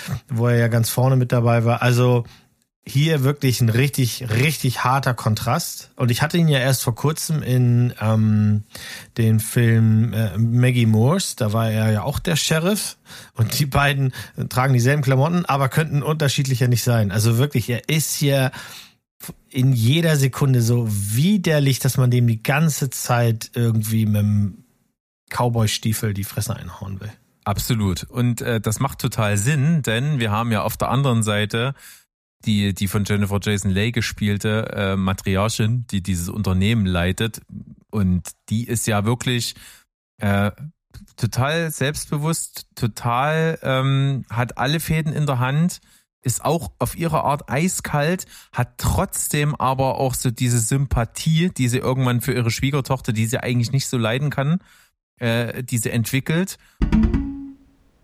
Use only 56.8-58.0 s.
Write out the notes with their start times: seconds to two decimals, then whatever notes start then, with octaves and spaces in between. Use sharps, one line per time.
56.82 D4
56.92 A3
57.03 F4
57.14 C#4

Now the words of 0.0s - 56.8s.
wo er ja ganz vorne mit dabei war. Also hier wirklich ein richtig, richtig harter Kontrast. Und ich hatte ihn ja erst vor kurzem in ähm, den Film äh, Maggie Moores, da war er ja auch der Sheriff. Und die beiden tragen dieselben Klamotten, aber könnten unterschiedlicher nicht sein. Also wirklich, er ist hier in jeder Sekunde so widerlich, dass man dem die ganze Zeit irgendwie mit dem Cowboy-Stiefel die Fresse einhauen will. Absolut. Und äh, das macht total Sinn, denn wir haben ja auf der anderen Seite die, die von Jennifer Jason Leigh gespielte äh, Matriarchin, die dieses Unternehmen leitet. Und die ist ja wirklich äh, total selbstbewusst, total ähm, hat alle Fäden in der Hand, ist auch auf ihre Art eiskalt, hat trotzdem aber auch so diese Sympathie, die sie irgendwann für ihre Schwiegertochter, die sie eigentlich nicht so leiden kann, äh, die sie entwickelt.